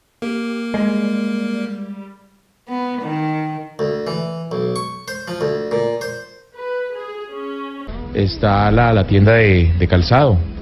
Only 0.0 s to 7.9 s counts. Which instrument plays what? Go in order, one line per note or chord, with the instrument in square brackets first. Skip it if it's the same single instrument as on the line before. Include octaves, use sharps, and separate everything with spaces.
[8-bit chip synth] A#3 [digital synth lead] G4
[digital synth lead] G3 [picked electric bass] G#3
[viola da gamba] B3
D#3
[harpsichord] D2
E3
B1
C#6
C5
F3
D2
A#2
C5
[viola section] B4
G#4
C#4